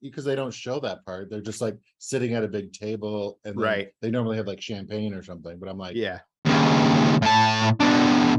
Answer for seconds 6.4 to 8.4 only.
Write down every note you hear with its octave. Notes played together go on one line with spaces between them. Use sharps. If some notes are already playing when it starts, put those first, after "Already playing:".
D#2 C#3
A2 A5
B2 D4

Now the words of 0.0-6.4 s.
because they don't show that part. They're just like sitting at a big table and then Right. they normally have like champagne or something, but I'm like, Yeah.